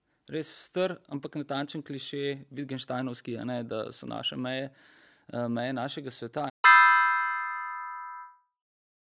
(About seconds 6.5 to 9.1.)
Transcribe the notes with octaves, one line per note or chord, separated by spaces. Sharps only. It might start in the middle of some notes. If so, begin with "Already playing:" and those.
B5 D#6 E6 G6 A6 C7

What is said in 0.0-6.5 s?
res str, ampak natančen kliše, Wittgensteinovski, ne, da so naše meje, uh, meje našega sveta,